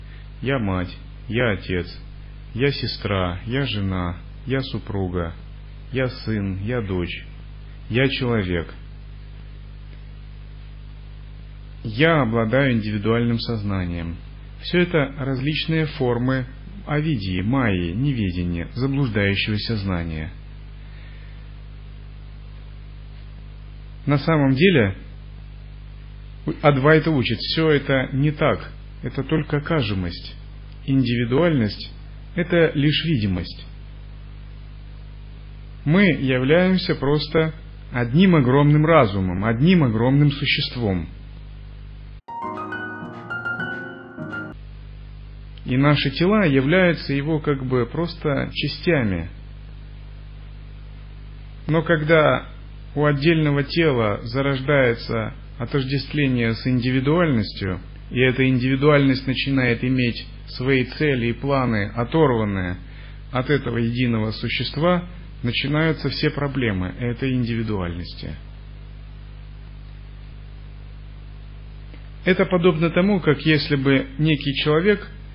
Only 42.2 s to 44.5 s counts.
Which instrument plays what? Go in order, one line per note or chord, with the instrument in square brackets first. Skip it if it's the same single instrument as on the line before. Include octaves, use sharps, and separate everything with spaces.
[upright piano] A#5
[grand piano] G#2 F#3 A#3 D#4 F#4 [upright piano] C6
[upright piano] D#6
F#6
[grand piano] A#2 F3 A#3
[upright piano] F6
F6
[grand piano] F3 C4 F#4 [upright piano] F#6
[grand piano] G#2 D#3 F#3 A#3
[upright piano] F6